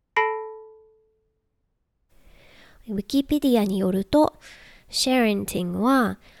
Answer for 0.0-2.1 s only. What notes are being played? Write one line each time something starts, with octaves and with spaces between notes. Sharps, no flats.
A4 A5 B5 A#6 C7 D7